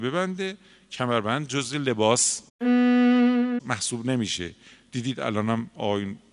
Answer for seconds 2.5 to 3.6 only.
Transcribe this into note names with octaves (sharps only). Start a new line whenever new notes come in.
B3